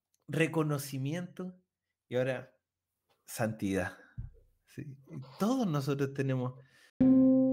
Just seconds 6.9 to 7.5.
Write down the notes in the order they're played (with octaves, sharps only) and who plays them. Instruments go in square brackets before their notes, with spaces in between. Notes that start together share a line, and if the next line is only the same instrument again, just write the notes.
[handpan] C4